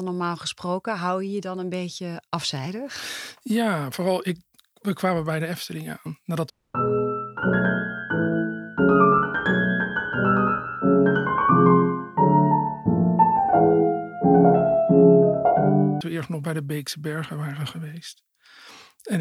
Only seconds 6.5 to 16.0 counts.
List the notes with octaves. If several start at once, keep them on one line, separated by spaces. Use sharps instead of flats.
B2 G#3 E6
F6
B2 F#3 A3 F#6
G#6
G6
A2 E3 A3 F#6
C#3 F#3 A3 F6
D#6
D6
E6
F#6
G6
B2 F#3 A3 G#6
G6
F#6
B2 G3 F6
E6
D#6
E6
C#3 F#3 A3
G6
F#6
C6
C#6
C3 F3 G#3 D6
C6
D3 F#3 A3 A#5
A5
A#2 F3 A3
A5
G5
F#5
A2 E3 G#3 F5
C#3 F3 A3 G5
F#5
F5
E5
C#3 F3 G#3
D#5
E5
F5
D3 G3 F#5